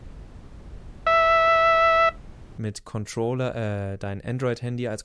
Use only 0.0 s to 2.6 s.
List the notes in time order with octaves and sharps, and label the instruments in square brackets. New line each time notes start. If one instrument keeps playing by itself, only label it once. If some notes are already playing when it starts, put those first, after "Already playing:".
[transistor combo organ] E5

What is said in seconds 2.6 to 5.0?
mit Controller, äh, dein Android-Handy als